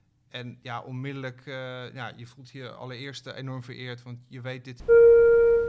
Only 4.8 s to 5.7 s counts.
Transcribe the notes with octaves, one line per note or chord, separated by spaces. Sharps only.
A#4